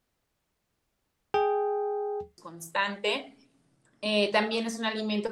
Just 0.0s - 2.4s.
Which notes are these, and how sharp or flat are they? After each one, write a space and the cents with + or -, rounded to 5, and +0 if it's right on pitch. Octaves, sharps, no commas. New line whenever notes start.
G#4 +0 G5 +0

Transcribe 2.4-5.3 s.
constante. Eh, también es un alimento